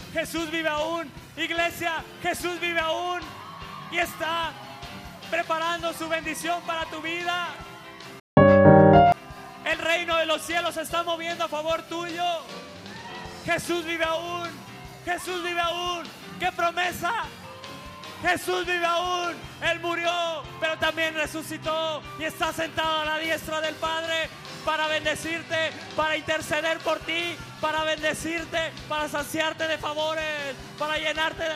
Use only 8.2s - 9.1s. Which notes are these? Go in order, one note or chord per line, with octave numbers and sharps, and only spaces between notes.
G2 C#5
D#3 G3
F5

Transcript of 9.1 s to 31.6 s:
El reino de los cielos se está moviendo a favor tuyo. Jesús vive aún. Jesús vive aún. ¡Qué promesa! Jesús vive aún. Él murió, pero también resucitó y está sentado a la diestra del Padre para bendecirte, para interceder por ti, para bendecirte, para saciarte de favores, para llenarte de